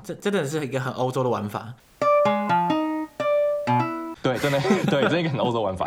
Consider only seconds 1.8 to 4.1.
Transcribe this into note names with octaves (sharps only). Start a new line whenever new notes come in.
D5
G#3
F3
D#4
D5
B2
E4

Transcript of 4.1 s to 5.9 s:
对，真的 对，这是一个很欧洲玩法。